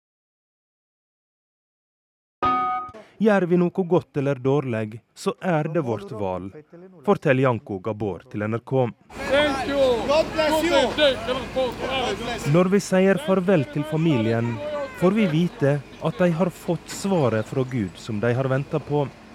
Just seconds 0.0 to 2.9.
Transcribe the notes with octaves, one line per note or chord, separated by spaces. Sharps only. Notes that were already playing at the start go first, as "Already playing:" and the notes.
F#5 D#6